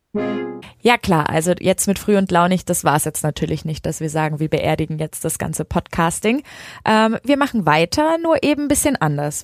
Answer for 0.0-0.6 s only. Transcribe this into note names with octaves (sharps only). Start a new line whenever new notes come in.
B2 G3 G#3 C4 F4 G#4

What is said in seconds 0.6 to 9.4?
Ja, klar. Also jetzt mit Früh und Launig, das war es jetzt natürlich nicht, dass wir sagen, wir beerdigen jetzt das ganze Podcasting. Ähm, wir machen weiter, nur eben ein bisschen anders.